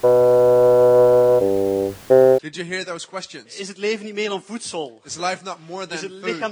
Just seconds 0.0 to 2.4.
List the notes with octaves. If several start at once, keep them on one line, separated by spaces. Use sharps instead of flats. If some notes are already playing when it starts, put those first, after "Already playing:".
B2
G2
C3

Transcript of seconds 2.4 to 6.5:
Did you hear those questions? Is het leven niet meer dan voedsel? Is life not more Is than het lichaam food?